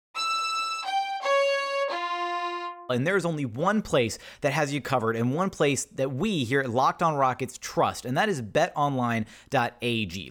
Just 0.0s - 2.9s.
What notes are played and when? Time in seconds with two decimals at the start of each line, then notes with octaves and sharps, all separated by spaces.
0.16 E6
0.85 G5
1.24 C#5
1.91 F4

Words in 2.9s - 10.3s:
And there's only one place that has you covered, and one place that we here at Locked On Rockets trust, and that is betonline.ag.